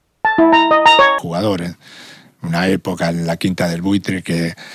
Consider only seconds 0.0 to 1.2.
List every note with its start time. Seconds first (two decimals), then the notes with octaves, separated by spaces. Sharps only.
0.25 A5
0.38 E4
0.52 A#5
0.71 D#5
0.86 A#5
0.99 C#5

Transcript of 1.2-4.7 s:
jugadores. Una época en la Quinta del Buitre que